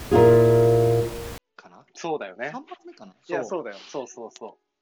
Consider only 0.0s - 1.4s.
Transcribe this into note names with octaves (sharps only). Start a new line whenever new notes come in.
A#2 E4 F4 G#4